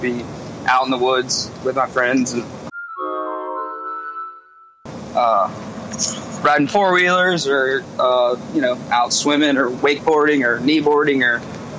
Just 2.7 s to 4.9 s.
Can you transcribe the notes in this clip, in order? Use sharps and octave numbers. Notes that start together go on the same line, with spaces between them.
F6
E6
D#4 F#4 A4 C5 C#6 D#6
A#5 C6
E6 F#6
E6 F#6